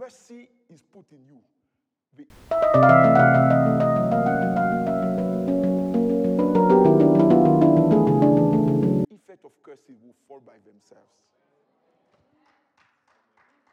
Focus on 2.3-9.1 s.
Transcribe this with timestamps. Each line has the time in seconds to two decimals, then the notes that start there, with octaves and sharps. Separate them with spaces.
2.51 E5
2.62 D#5
2.74 C3 D5
2.83 F5
2.89 E3 E5
3.04 A3 E5
3.15 F#5
3.19 C3 F5
3.34 C3 E5
3.50 E3 D#5
3.66 A3
3.80 C3 D#5
3.96 F#3 E5
4.11 A#3 F5
4.26 C#4 F#5
4.41 F#3 F5
4.56 F#3 F5
4.71 A#3
4.87 C#4 E5
5.02 F#3
5.18 F#3 B4
5.33 A#3
5.48 C#4
5.63 F#3
5.79 F#3
5.94 A#3
6.09 C#4
6.24 F#3
6.39 D4 B4
6.55 F#3 A#4
6.70 B3 G4
6.85 D#3 E4
7.00 D4 E4
7.15 F#3 E4
7.30 B3 F4
7.45 D#3
7.61 D4 E4
7.77 E3
7.91 A3 G#4
8.07 C#3 G#4
8.22 D4
8.37 E3
8.53 A3
8.68 C#3
8.83 F#3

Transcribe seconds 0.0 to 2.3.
mercy is put in you, the